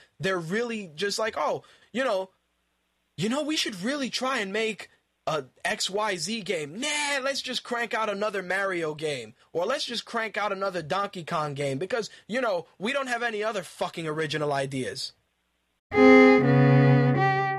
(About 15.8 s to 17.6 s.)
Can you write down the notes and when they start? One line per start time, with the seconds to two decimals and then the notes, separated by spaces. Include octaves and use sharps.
15.94 C4 G#4
16.41 C#3 B3
17.18 G4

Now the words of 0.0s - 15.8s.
They're really just like, oh, you know, you know, we should really try and make a XYZ game. Nah, let's just crank out another Mario game. Or let's just crank out another Donkey Kong game because, you know, we don't have any other fucking original ideas.